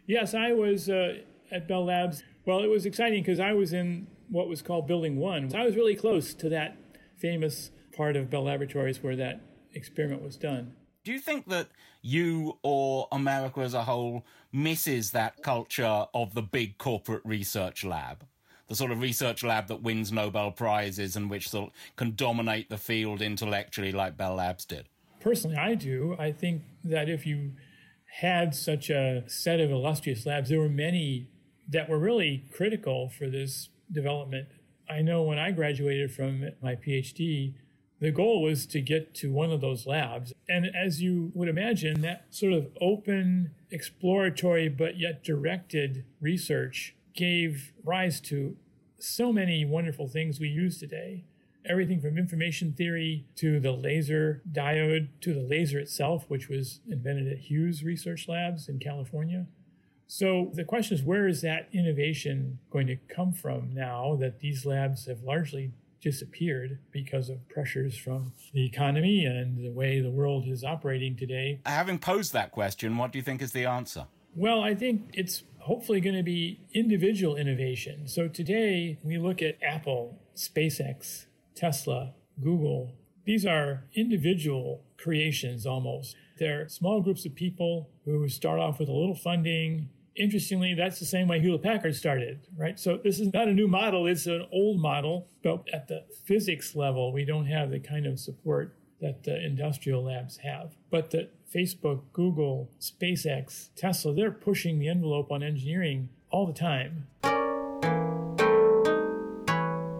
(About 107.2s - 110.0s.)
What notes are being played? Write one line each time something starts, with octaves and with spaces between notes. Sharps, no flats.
C#4 A#4 D5
E3 A#3
G3 A3 C4 A#4 G5
D#4
E3 B4 C#5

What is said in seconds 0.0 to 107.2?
Yes, I was uh, at Bell Labs. Well, it was exciting because I was in what was called Building One. I was really close to that famous part of Bell Laboratories where that experiment was done. Do you think that you or America as a whole misses that culture of the big corporate research lab? The sort of research lab that wins Nobel Prizes and which sort of can dominate the field intellectually like Bell Labs did? Personally, I do. I think that if you had such a set of illustrious labs, there were many that were really critical for this development. I know when I graduated from my PhD, the goal was to get to one of those labs. And as you would imagine, that sort of open, exploratory, but yet directed research gave rise to so many wonderful things we use today. Everything from information theory to the laser diode to the laser itself, which was invented at Hughes Research Labs in California. So the question is, where is that innovation going to come from now that these labs have largely disappeared because of pressures from the economy and the way the world is operating today. Having posed that question, what do you think is the answer? Well, I think it's hopefully going to be individual innovation. So today, we look at Apple, SpaceX, Tesla, Google. These are individual creations almost. They're small groups of people who start off with a little funding, interestingly, that's the same way Hewlett Packard started, right? So this is not a new model, it's an old model, but at the physics level, we don't have the kind of support that the industrial labs have. But the Facebook, Google, SpaceX, Tesla, they're pushing the envelope on engineering all the time.